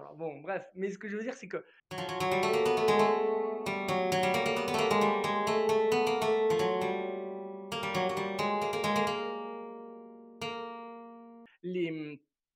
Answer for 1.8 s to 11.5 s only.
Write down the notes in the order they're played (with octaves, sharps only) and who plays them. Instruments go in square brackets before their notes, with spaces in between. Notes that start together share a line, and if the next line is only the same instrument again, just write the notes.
[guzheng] F#3
F3
F#3
F#3
G3
A3
A#3
B3
A3
G#3
A3
G3
F#3
F#3
G3
A#3
A#3
B3
B3
A3 A#3
G#3
G3
G#3
A3
A3
B3
A#3
A3
F3
F#3
G3
A#3
G3
F#3
F#3
G3
G#3
A#3
A#3
G#3
A#3
A#3
A#3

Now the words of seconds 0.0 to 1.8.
Alors, bon, bref. Mais ce que je veux dire, c'est que